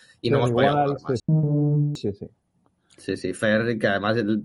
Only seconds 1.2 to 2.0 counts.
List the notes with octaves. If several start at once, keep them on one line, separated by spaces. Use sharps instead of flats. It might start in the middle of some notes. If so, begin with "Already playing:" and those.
D#3
D3